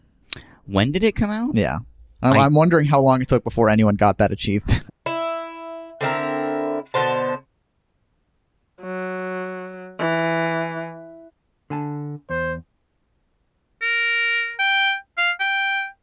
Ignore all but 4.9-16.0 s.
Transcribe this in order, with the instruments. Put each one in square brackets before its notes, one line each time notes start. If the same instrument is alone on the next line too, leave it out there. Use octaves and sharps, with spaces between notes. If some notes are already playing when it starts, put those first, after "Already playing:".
[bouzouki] E4
D3 C4 E4 A#4
B2 D3 C5 A5
[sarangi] F#3
E3
[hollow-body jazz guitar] D3 G#5 A5
[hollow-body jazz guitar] E2 [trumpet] C5
[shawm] A#4
G5
F5
G5